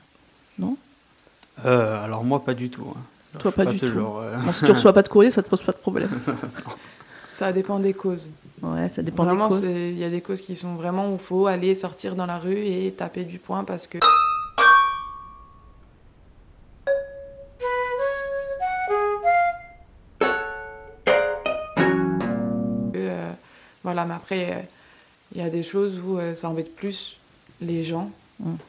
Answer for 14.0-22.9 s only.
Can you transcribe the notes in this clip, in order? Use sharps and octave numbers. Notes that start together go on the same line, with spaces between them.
D#6 E6
C#6 D6 F#6 G6
C#5
B4
C#5
F#5
G#4
F5
A4 C#5 F#5
G#4 C5 D5 F5 F#5 A#5
D#5
F#2 E3 A3 C#4 F#4 G#5
C2 A#2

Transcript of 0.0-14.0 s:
Non? Euh, alors, moi, pas du tout. hein. Toi, pas du tout. genre, euh, Si tu reçois pas de courrier, ça te pose pas de problème. Ça dépend des causes. Ouais, ça dépend Vraiment, des causes. il y a des causes qui sont vraiment où il faut aller sortir dans la rue et taper du poing parce que.